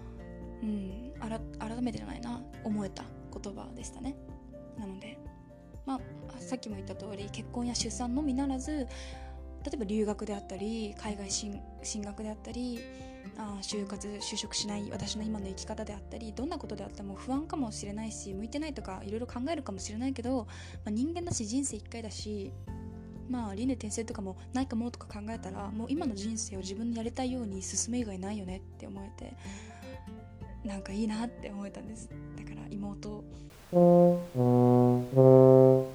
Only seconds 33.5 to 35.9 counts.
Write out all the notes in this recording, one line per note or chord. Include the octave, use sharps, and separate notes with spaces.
F3
B2
C3